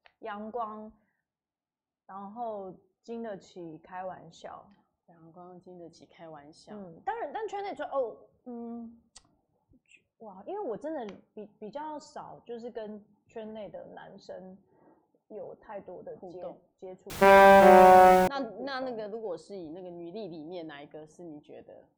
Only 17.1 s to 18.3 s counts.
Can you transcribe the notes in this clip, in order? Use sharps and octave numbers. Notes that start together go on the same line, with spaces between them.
G3
F#3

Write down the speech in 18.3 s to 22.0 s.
那那那个，如果是以那个女力里面哪一个是你觉得？